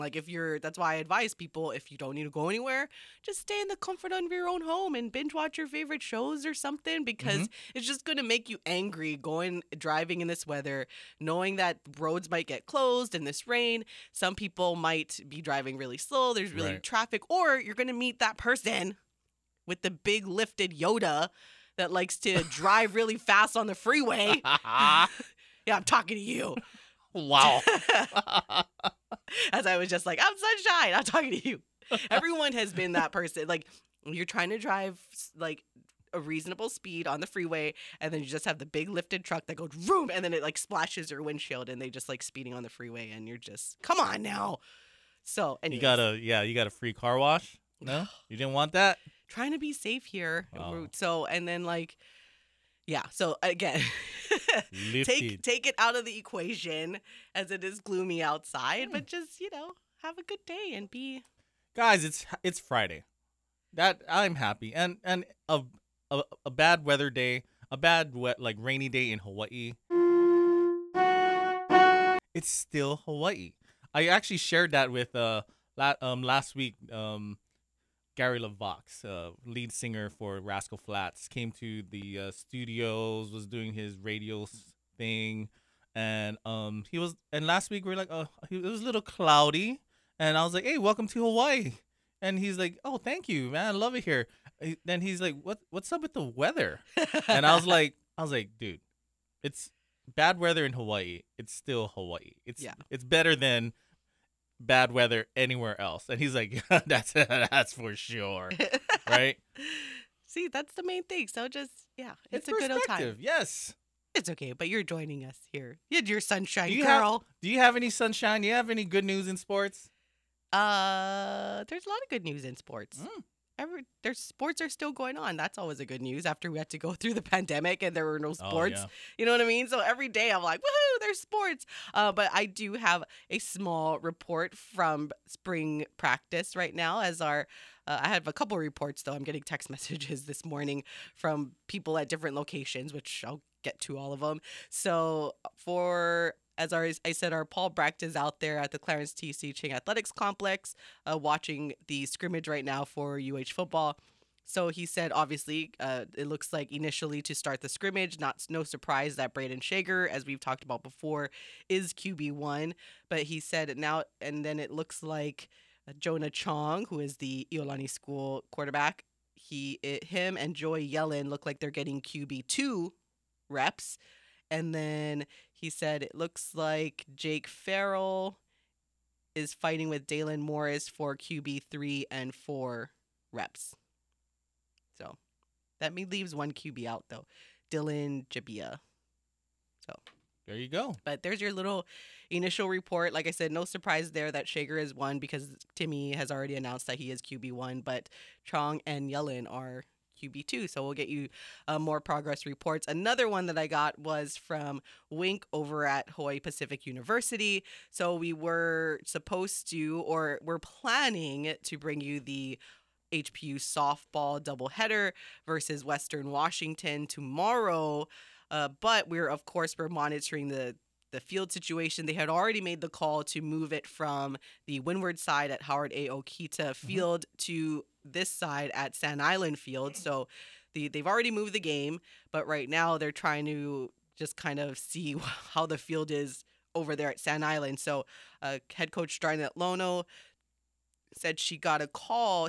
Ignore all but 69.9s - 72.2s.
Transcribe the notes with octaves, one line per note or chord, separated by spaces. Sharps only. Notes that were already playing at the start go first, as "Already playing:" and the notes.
Already playing: F4
F#4
F#4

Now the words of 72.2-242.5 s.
it's still Hawaii. I actually shared that with uh la- um last week um Gary LeVox, uh, lead singer for Rascal Flatts, came to the uh, studios, was doing his radio thing, and um he was. And last week we were like, oh, it was a little cloudy, and I was like, hey, welcome to Hawaii, and he's like, oh, thank you, man, I love it here. Then he's like, what what's up with the weather? and I was like, I was like, dude, it's bad weather in Hawaii. It's still Hawaii. It's Yeah. it's better than bad weather anywhere else. And he's like, that's that's for sure, right? See, that's the main thing. So just yeah, it's, a good old time. Yes. It's okay, but you're joining us here. You're your sunshine Do you girl. have Do you have any sunshine? Do you have any good news in sports? Uh, there's a lot of good news in sports. Mm. Every there's sports are still going on. That's always a good news after we had to go through the pandemic and there were no sports. yeah. You know what I mean? So every day I'm like, woohoo, there's sports. Uh, but I do have a small report from spring practice right now. As our, uh, I have a couple reports though. I'm getting text messages this morning from people at different locations, which I'll get to all of them. So for as our, I said, our Paul Brecht is out there at the Clarence T.C. Ching Athletics Complex uh, watching the scrimmage right now for UH football. So he said, obviously, uh, it looks like initially to start the scrimmage, not no surprise that Brayden Schager, as we've talked about before, is QB one. But he said now, and then it looks like uh, Jonah Chong, who is the Iolani School quarterback, he, it, him, and Joey Yellen look like they're getting QB two reps. And then he said it looks like Jake Farrell is fighting with Dalen Morris for QB three and four reps. So that me leaves one QB out though, Dylan Jabia. So, There you go. but there's your little initial report. Like I said, no surprise there that Schager is one because Timmy has already announced that he is QB one, but Chong and Yellen are QB two. So we'll get you uh, more progress reports. Another one that I got was from Wink over at Hawaii Pacific University. So we were supposed to, or we're planning to bring you the HPU softball doubleheader versus Western Washington tomorrow. Uh, but we're of course we're monitoring the the field situation. They had already made the call to move it from the windward side at Howard A. Okita Field to this side at Sand Island Field. So the they've already moved the game, but right now they're trying to just kind of see how the field is over there at Sand Island. So uh, head coach Darnett Lono said she got a call.